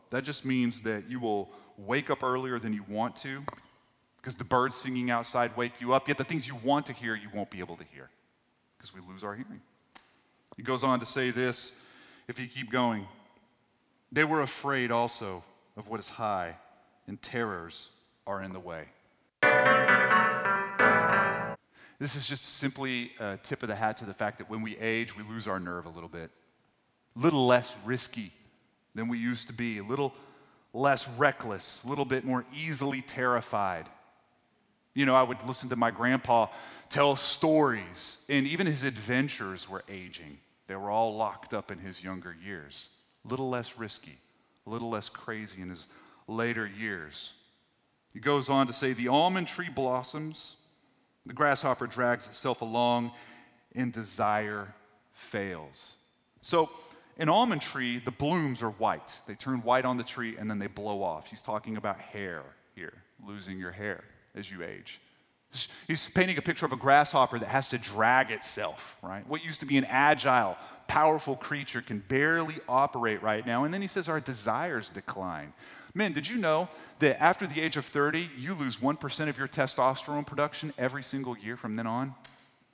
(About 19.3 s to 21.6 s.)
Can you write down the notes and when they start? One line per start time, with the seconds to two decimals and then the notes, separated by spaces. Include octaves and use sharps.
19.43 C2 B2 B3 D4
19.66 A3 C4
19.88 G3 B3
20.11 F#3 A3
20.45 G3
20.79 B1 A2 E3 G3 B3
21.09 F#3
21.13 G3